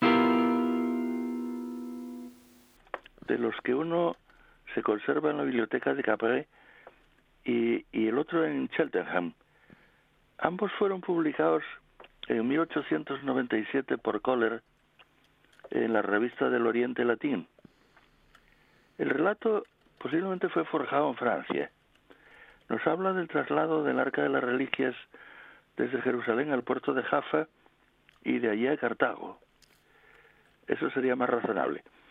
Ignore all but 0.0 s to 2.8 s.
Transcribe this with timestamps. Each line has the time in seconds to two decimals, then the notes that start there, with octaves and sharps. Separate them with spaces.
0.02 B3 E4 F4 G4 A#4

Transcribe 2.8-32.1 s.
de los que uno se conserva en la biblioteca de Capri y, y el otro en Cheltenham. Ambos fueron publicados en 1897 por Kohler en la revista del Oriente Latín. El relato posiblemente fue forjado en Francia. Nos habla del traslado del Arca de las Reliquias desde Jerusalén al puerto de Jaffa y de allí a Cartago. Eso sería más razonable.